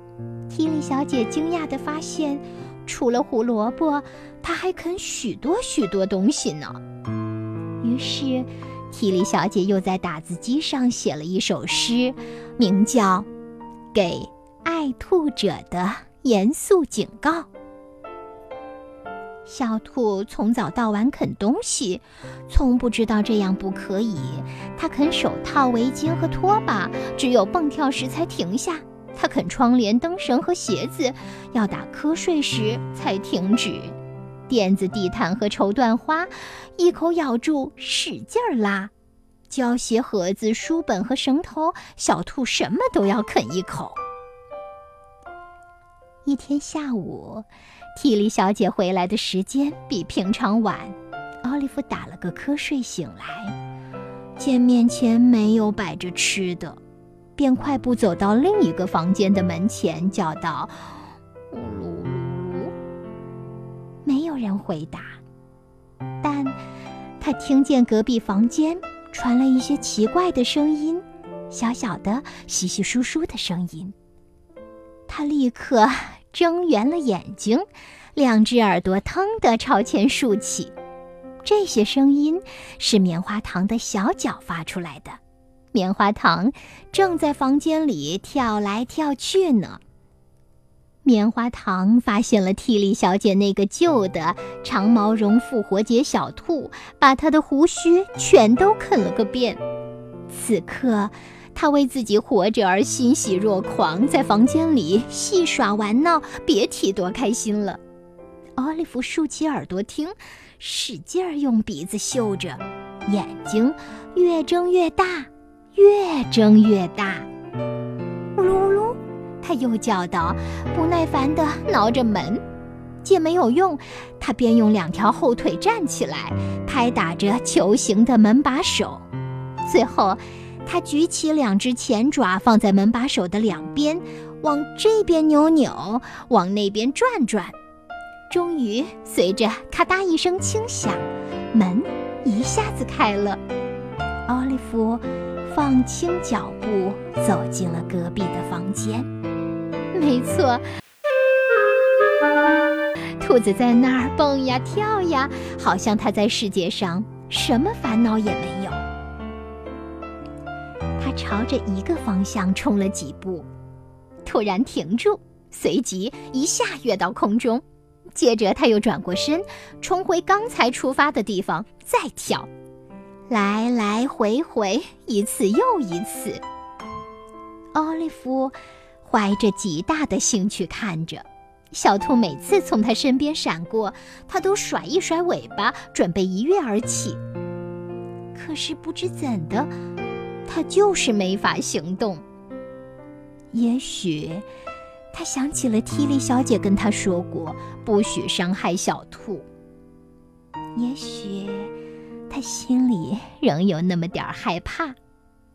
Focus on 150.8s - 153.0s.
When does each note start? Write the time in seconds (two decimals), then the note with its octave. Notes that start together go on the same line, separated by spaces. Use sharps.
151.04 D5
151.10 C5
151.49 A#4
151.56 G#4
152.00 G#4 D5
152.21 D4
152.34 D4
152.45 D#4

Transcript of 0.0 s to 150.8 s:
提里小姐惊讶地发现，除了胡萝卜，他还啃许多许多东西呢。于是。提里小姐又在打字机上写了一首诗，名叫《给爱兔者的严肃警告》。小兔从早到晚啃东西，从不知道这样不可以。它啃手套、围巾和拖把，只有蹦跳时才停下；它啃窗帘、灯绳和鞋子，要打瞌睡时才停止。垫子、地毯和绸缎花，一口咬住，使劲儿拉；胶鞋盒子、书本和绳头，小兔什么都要啃一口。一天下午，提里小姐回来的时间比平常晚，奥利弗打了个瞌睡醒来，见面前没有摆着吃的，便快步走到另一个房间的门前，叫道：“呜噜。”没有人回答，但他听见隔壁房间传来一些奇怪的声音，小小的、稀稀疏疏的声音。他立刻睁圆了眼睛，两只耳朵腾地朝前竖起。这些声音是棉花糖的小脚发出来的，棉花糖正在房间里跳来跳去呢。棉花糖发现了蒂莉小姐那个旧的长毛绒复活节小兔，把她的胡须全都啃了个遍。此刻，他为自己活着而欣喜若狂，在房间里戏耍玩闹，别提多开心了。奥利弗竖起耳朵听，使劲儿用鼻子嗅着，眼睛越睁越大，越睁越大。呜噜呜噜。他又叫道，不耐烦地挠着门，见没有用，他便用两条后腿站起来，拍打着球形的门把手。最后，他举起两只前爪，放在门把手的两边，往这边扭扭，往那边转转。终于，随着咔嗒一声轻响，门一下子开了。奥利弗放轻脚步走进了隔壁的房间。没错，